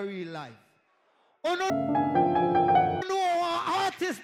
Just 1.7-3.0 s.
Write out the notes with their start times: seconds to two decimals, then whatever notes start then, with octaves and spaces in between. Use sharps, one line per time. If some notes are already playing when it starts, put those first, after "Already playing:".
Already playing: C#3 A3 E5 F5
1.88 D4
1.95 G#5
2.14 F3 G5
2.35 G#5
2.41 F3
2.55 G5
2.68 F3 G5
2.75 F#5